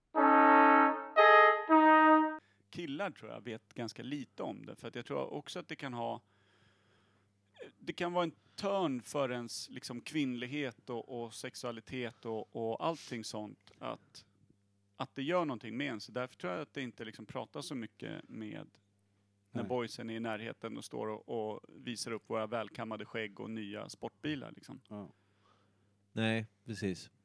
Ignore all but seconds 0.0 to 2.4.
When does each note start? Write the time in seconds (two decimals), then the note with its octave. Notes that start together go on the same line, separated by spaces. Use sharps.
0.15 C#4 D#4 A4
1.17 G#4 A4 D#5
1.69 D#4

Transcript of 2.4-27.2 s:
killar tror jag vet ganska lite om det för att jag tror också att det kan ha det kan vara en törn för ens liksom kvinnlighet och, och sexualitet och, och allting sånt att, att det gör någonting med en. Så därför tror jag att det inte liksom pratas så mycket med när Nej. boysen är i närheten och står och, och visar upp våra välkammade skägg och nya sportbilar liksom. Ja. Nej, precis.